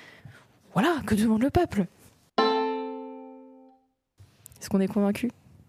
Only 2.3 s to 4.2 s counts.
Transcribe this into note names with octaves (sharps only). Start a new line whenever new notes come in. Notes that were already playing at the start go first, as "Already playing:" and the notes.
C4 A4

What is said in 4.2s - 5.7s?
Est-ce qu'on est convaincu?